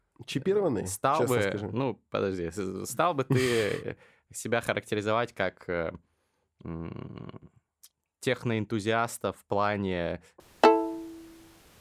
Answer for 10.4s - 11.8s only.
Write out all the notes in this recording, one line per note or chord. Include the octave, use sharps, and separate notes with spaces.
E4 A4